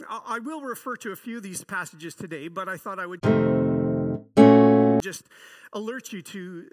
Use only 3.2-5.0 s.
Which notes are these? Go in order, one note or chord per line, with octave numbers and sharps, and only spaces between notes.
F2 C3 D#3 A3
A#2 A3 C#4 F#4